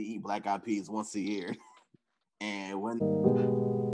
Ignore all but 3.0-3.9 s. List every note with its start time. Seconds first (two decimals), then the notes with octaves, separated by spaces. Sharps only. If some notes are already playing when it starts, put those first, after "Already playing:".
Already playing: G#2 D#3 G3 A#3 D#4
3.24 B2 G#3 B3 G4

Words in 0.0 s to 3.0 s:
eat black eyed peas once a year, and when